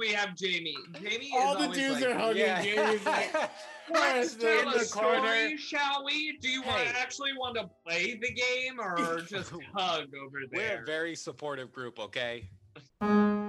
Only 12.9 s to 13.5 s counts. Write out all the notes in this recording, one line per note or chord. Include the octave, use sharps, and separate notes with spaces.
G#3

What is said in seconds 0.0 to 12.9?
we have Jamie. Jamie All is the always dudes like, are hugging. Jamie's like, Let's "Where's tell the a in the corner?" story, shall we? Do you want Hey. actually want to play the game or just hug over there? We're a very supportive group, okay?